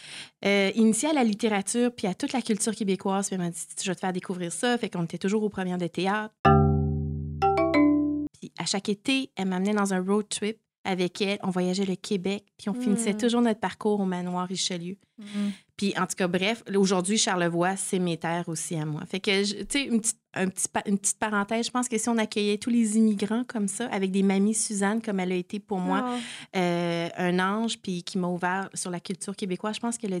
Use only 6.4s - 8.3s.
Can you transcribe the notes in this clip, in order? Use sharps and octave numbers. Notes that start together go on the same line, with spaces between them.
E2 D3 A3 G4 G5
G4 G5
E4 E5
D4 D5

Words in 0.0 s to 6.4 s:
euh, initiée à la littérature puis à toute la culture québécoise. Puis elle m'a dit, je vais te faire découvrir ça. Fait qu'on était toujours aux premières de théâtre.